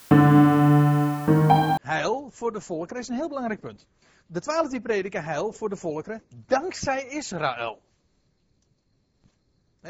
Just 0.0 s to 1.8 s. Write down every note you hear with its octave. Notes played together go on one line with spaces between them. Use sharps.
D3
D#3
G5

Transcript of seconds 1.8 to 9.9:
heil voor de volkeren, is een heel belangrijk punt. De twaalf die prediken heil voor de volkeren dankzij Israël. We